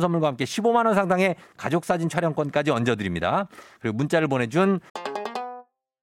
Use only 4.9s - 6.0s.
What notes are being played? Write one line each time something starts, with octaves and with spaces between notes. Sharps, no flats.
F3
C#3
G#3
A#3
B3